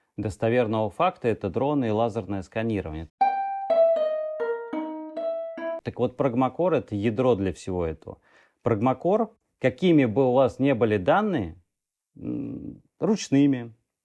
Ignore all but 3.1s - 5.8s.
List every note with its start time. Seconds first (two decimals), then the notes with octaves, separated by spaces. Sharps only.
3.21 G5
3.70 E5
3.96 D#5
4.40 A#4
4.73 D#4
5.17 E5
5.57 E4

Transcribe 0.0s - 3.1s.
достоверного факта, это дроны и лазерное сканирование.